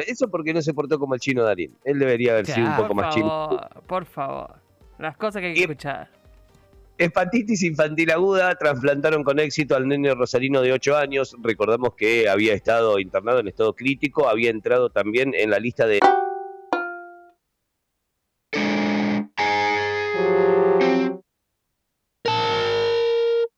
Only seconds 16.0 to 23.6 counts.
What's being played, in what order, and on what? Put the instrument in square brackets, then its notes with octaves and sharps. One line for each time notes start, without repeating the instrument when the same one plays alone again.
[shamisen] F#4 G4
F4
[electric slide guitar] G#3 D4 A4
G#4 G#5 A#5
[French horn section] F3 F#3 G4
[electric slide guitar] C4
[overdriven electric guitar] A#4 A5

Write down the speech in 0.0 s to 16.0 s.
Eso porque no se portó como el chino Darín. Él debería haber sido un poco más chino. Por favor, las cosas que hay que escuchar. Hepatitis infantil aguda, trasplantaron con éxito al nene rosarino de 8 años. Recordamos que había estado internado en estado crítico, había entrado también en la lista de